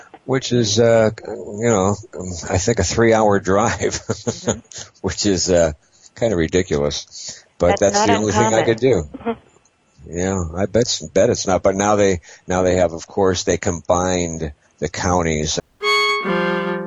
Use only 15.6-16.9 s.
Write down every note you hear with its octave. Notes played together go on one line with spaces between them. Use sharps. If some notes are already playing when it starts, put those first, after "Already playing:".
G#4 C#6
F3 G3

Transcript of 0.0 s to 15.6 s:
which is, uh, you know, I think a three-hour drive, mm-hmm. which is uh, kind of ridiculous but that's, that's the only uncommon. thing I could do. yeah, I bet bet it's not. But now they now they have, of course, they combined the counties.